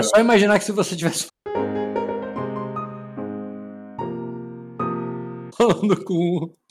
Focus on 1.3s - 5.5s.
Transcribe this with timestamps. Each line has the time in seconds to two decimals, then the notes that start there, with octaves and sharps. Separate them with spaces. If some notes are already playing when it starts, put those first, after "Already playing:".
1.46 G#4
1.55 G#2 G#3 C4 A#4
1.75 G#4
1.96 A#4
2.09 A#4
2.22 C5
2.36 C3 G#3 C4 C6
2.56 C6
2.76 D#6
3.17 G#2 G#3 C4
3.98 C3 F3 A#3 A#5
4.79 C3 F3 A#3 D#6